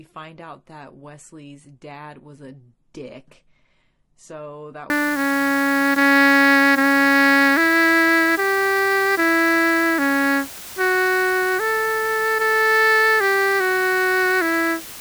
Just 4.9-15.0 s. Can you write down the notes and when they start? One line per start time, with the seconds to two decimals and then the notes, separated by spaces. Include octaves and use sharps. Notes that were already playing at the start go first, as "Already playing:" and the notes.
Already playing: D4
5.16 C#4
5.97 C#4
6.77 C#4
7.57 E4
8.38 G4
9.18 E4
9.99 C#4
10.79 F#4
11.60 A4
12.40 A4
13.20 G4
13.60 F#4
14.41 E4